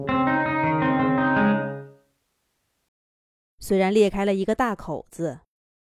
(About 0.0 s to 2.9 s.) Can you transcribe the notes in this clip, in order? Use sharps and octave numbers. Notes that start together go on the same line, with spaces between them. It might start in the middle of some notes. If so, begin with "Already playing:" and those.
Already playing: C#3
C4
D#4
D#4
D#3
C4
C#3 C4
D#4
G#3